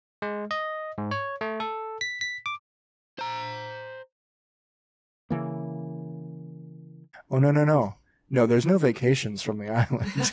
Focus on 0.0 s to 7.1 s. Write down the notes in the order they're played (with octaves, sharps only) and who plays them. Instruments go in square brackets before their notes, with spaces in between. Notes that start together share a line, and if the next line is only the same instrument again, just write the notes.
[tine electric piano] G#3
D#5
G#2
C#5
A3
A4
B6
B6
D6
[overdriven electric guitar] C5 A#5
[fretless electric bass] C#3 E3 A#3